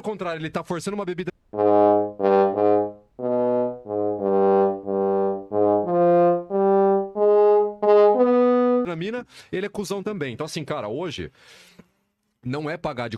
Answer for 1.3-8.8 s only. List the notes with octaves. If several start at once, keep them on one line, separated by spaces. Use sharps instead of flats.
G#2
G2
G#2
B2
G#2
G2
G2
G#2
F3
G3
G#3
G#3
B3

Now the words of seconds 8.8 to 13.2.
na mina, ele é cuzão também. Então, assim, cara, hoje. Não é pagar de